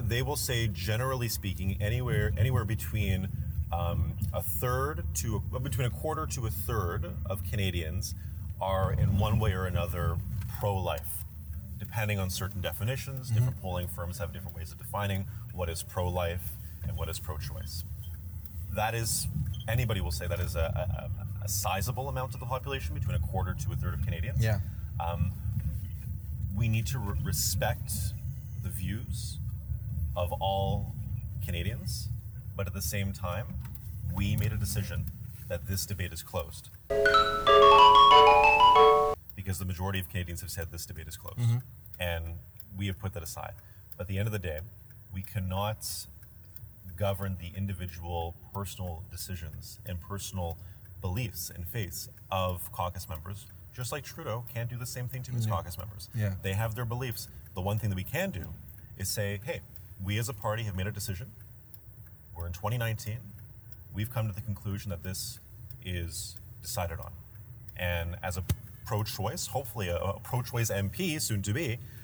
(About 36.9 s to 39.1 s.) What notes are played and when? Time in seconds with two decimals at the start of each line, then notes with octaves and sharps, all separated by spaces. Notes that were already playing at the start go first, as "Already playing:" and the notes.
Already playing: G#4 C#5 E5
37.06 F#6
37.14 E6
37.47 G#4 C#5 E5 D6
37.62 C#6
37.72 A5
37.78 B5
37.95 C#6
38.11 A4 D5 F#5 B5
38.27 G#5
38.44 A5
38.60 B5
38.75 A4 D5 F#5 C#6